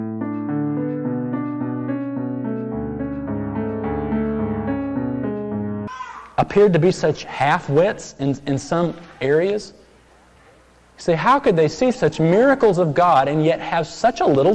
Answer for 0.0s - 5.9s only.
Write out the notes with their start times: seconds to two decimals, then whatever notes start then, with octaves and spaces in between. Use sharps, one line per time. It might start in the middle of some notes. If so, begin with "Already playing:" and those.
Already playing: A2
0.21 D4
0.49 D3
0.77 B3
1.05 B2
1.33 D4
1.60 B2
1.88 C#4
2.16 B2
2.44 A3
2.71 D2
2.99 C#4
3.27 G#2
3.55 A3
3.84 D2
4.12 A3
4.39 G#2
4.67 C#4
4.95 B2
5.23 G#3
5.51 G#2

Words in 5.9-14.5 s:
appeared to be such half-wits in, in some areas? say, how could they see such miracles of God and yet have such a little